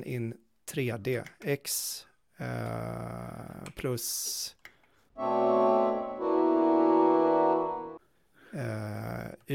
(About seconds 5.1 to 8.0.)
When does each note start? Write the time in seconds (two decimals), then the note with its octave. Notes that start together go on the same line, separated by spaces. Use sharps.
5.18 B2 A3 C4 D4 C#5 E5
6.19 E3 A#3 B3 D4 E4 F#4